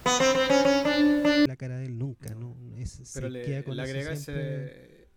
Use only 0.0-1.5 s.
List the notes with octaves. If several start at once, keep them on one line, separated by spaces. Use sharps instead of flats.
B3
C4
C4
C#4
C#4
D4
D4